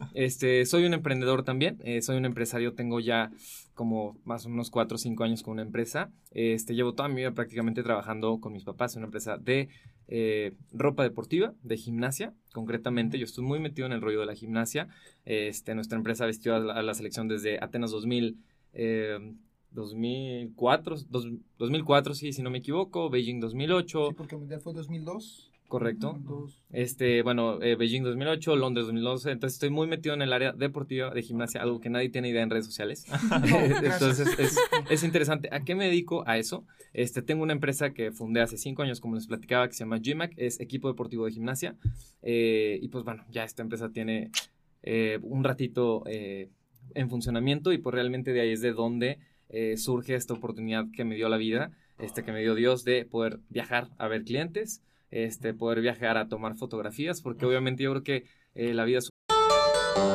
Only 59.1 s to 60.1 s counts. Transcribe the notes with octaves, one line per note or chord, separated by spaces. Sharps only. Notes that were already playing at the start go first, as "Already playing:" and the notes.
A4
D5
B4
G2